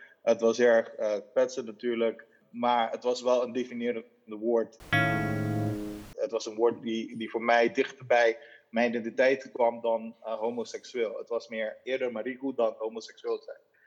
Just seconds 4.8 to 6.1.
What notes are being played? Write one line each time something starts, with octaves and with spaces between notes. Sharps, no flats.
A2 D#3 C#4 F5
G#2